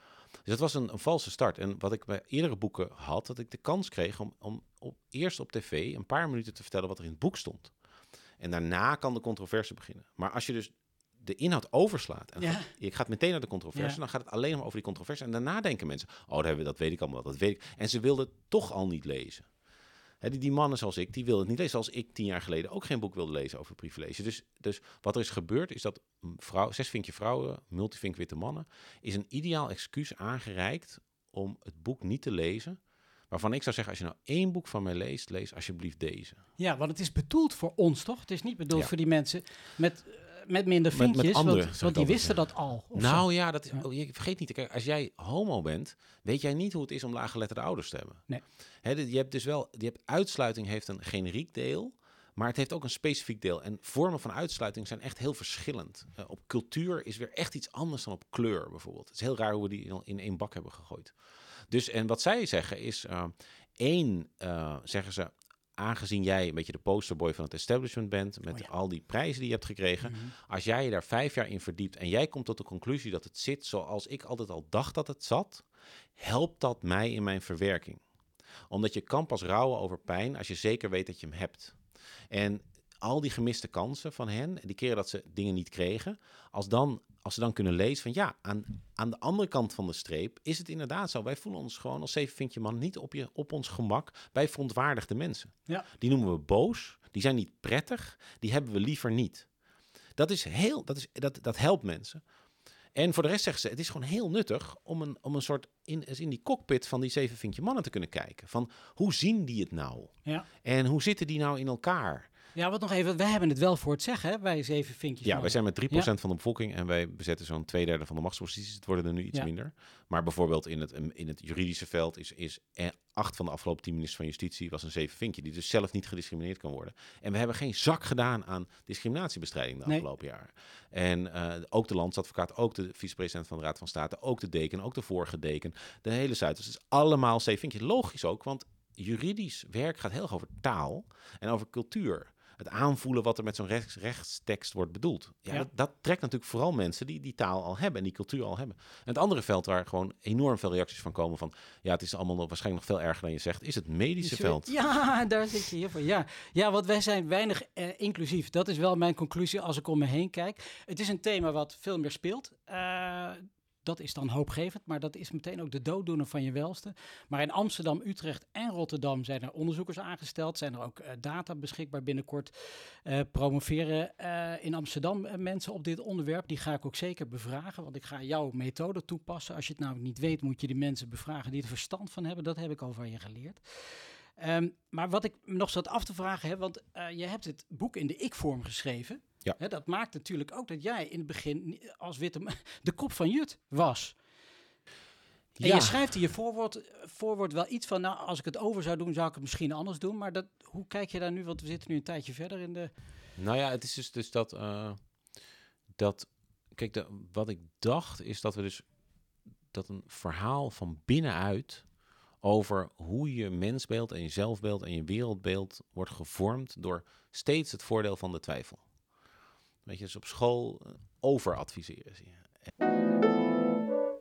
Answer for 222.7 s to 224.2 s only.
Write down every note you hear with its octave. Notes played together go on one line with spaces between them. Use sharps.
E3 F3 A3 B3 D#4 F#4 D5
A4
D4 B4 C#5